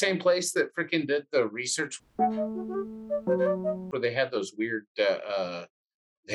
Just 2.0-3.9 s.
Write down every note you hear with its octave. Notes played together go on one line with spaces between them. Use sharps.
A3 F#5
D#5
F#4
F#4
G4
D5
F#3 C5
C5
D5
D#5